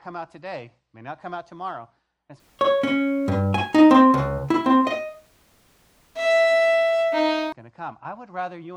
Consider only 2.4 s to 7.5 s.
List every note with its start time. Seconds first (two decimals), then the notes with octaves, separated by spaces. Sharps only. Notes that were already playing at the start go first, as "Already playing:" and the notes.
2.61 C#5
2.83 C#4
3.28 G2
3.54 G#5
3.74 D#4
3.91 C4
4.14 C#2
4.50 E4
4.66 C4
4.87 D#5
6.17 E5
7.13 D#4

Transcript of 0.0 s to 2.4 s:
come out today, it may not come out tomorrow. It's